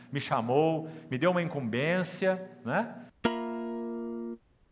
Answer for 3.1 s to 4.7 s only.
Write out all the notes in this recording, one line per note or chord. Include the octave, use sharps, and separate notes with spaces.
A#3 F4 A#4 E5 A#5 B5